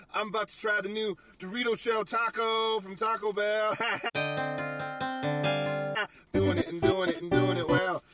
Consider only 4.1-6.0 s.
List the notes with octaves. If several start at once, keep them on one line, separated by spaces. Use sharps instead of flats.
D3 D#5 G5
C4
F4
C4
C4
D3
G3 F5 G#5
F4